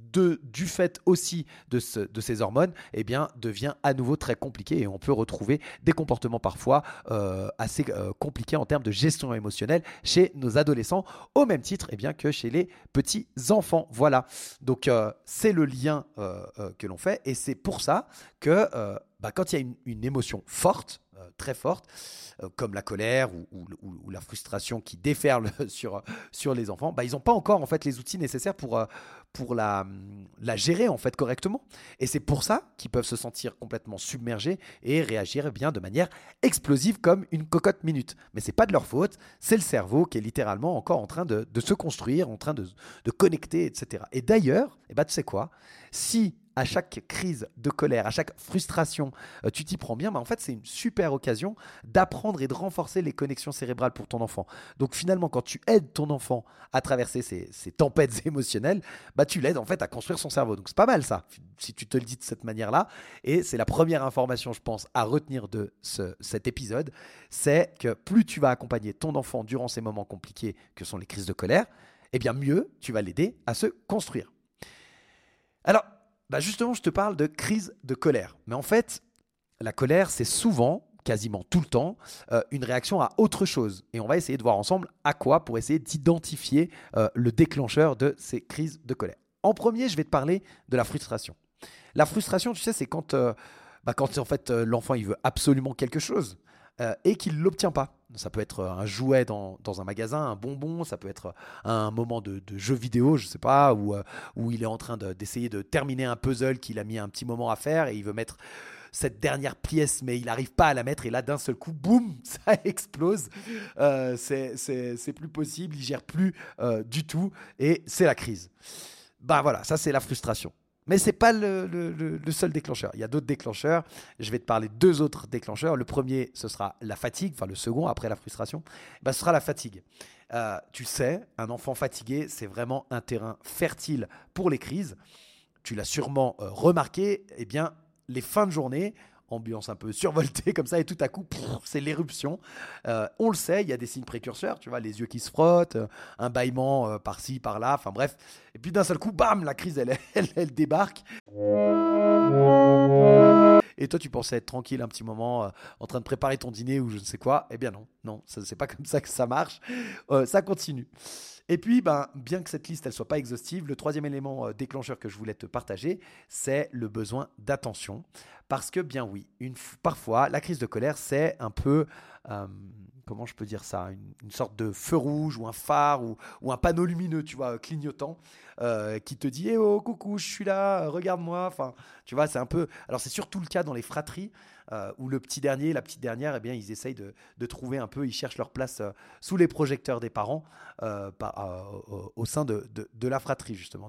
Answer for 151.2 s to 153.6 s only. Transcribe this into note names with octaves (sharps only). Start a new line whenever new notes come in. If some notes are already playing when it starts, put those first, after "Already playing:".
G#2
G#3
E4
G#3
E4
C#3
C#4
C#3
C#3
G#3
E4
G#3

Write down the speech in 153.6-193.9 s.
Et toi, tu pensais être tranquille un petit moment, en train de préparer ton dîner ou je ne sais quoi. Eh bien non, non, c'est pas comme ça que ça marche. ça continue. Et puis, ben, bien que cette liste elle soit pas exhaustive, le troisième élément déclencheur que je voulais te partager, c'est le besoin d'attention. Parce que, bien oui, une, parfois, la crise de colère, c'est un peu, euh, comment je peux dire ça, une, sorte de feu rouge ou un phare ou, un panneau lumineux, tu vois, clignotant, euh, qui te dit Eh oh, coucou, je suis là, regarde-moi. Enfin, tu vois, c'est un peu. Alors, c'est surtout le cas dans les fratries, euh, où le petit dernier, la petite dernière, eh bien, ils essayent de, trouver un peu, ils cherchent leur place sous les projecteurs des parents au sein de, de, la fratrie, justement.